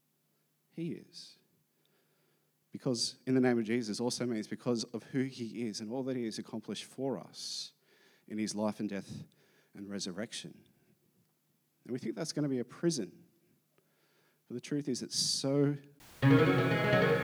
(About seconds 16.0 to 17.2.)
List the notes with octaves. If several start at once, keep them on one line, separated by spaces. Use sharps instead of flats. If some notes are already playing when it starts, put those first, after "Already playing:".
C#3
D#3
E3
F#3
E3
G#3
G#3
F#3
D#3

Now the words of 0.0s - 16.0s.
He is. Because in the name of Jesus also means because of who He is and all that He has accomplished for us in His life and death and resurrection. And we think that's going to be a prison. But the truth is, it's so